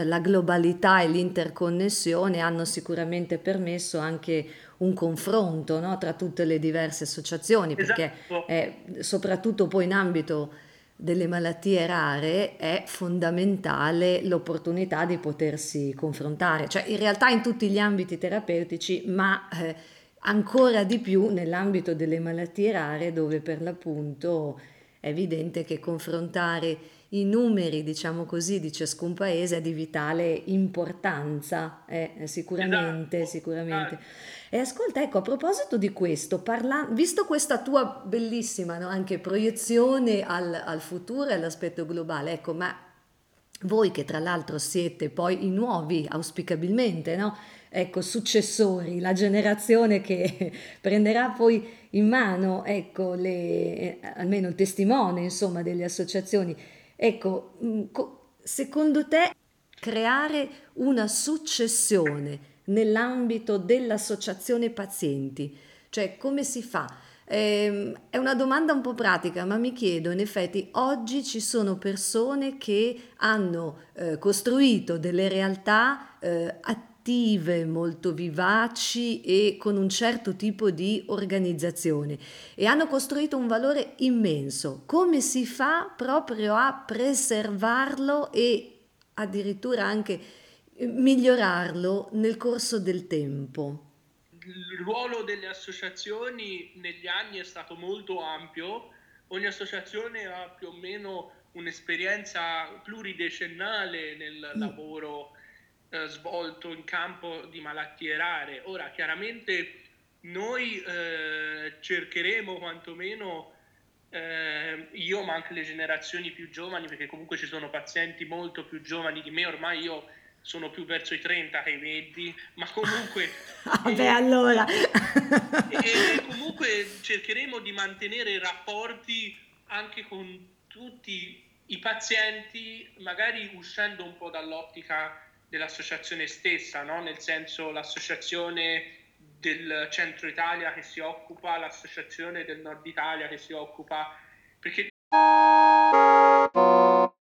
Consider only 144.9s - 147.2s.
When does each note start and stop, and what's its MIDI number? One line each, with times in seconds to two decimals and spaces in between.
145.13 145.91 63
145.13 145.91 80
145.92 146.45 61
145.92 146.45 68
145.92 146.45 70
145.92 146.45 73
146.55 147.05 54
146.55 147.05 59
146.55 147.05 65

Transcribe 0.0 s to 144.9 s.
la globalità e l'interconnessione hanno sicuramente permesso anche un confronto no, tra tutte le diverse associazioni, perché esatto. soprattutto poi in ambito delle malattie rare è fondamentale l'opportunità di potersi confrontare, cioè in realtà in tutti gli ambiti terapeutici, ma... Eh, ancora di più nell'ambito delle malattie rare dove per l'appunto è evidente che confrontare i numeri, diciamo così, di ciascun paese è di vitale importanza, eh, sicuramente, esatto. sicuramente. E ascolta, ecco, a proposito di questo, parla- visto questa tua bellissima no, anche proiezione al, al futuro e all'aspetto globale, ecco, ma voi che tra l'altro siete poi i nuovi, auspicabilmente, no? Ecco, successori, la generazione che prenderà poi in mano, ecco, le, almeno il testimone, insomma, delle associazioni. Ecco, mm, secondo te creare una successione nell'ambito dell'associazione pazienti, Cioè, come si fa? Eh, è una domanda un po' pratica, ma mi chiedo, in effetti, oggi ci sono persone che hanno eh, costruito delle realtà eh, attive, molto vivaci e con un certo tipo di organizzazione e hanno costruito un valore immenso. Come si fa proprio a preservarlo e addirittura anche migliorarlo nel corso del tempo? il ruolo delle associazioni negli anni è stato molto ampio, ogni associazione ha più o meno un'esperienza pluridecennale nel mm. lavoro eh, svolto in campo di malattie rare. Ora, chiaramente noi eh, cercheremo quantomeno, eh, io ma anche le generazioni più giovani, perché comunque ci sono pazienti molto più giovani di me, ormai io sono più verso i 30 che i 20, ma comunque... Vabbè, eh, allora... e, comunque cercheremo di mantenere rapporti anche con tutti i pazienti, magari uscendo un po' dall'ottica dell'associazione stessa, no? nel senso l'associazione del centro Italia che si occupa, l'associazione del nord Italia che si occupa, perché